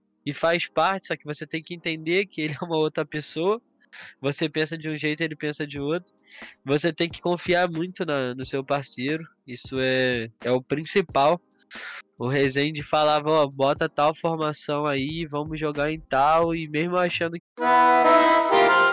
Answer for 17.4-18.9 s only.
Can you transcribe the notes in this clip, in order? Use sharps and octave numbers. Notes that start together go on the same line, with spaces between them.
B3 E4 B4
D#4 E4 E5
F4 G4 A#4
C5 F6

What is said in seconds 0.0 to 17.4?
E faz parte, só que você tem que entender que ele é uma outra pessoa. Você pensa de um jeito, ele pensa de outro. Você tem que confiar muito na, no seu parceiro. Isso é, é o principal. O Rezende falava, ó, bota tal formação aí, vamos jogar em tal, e mesmo achando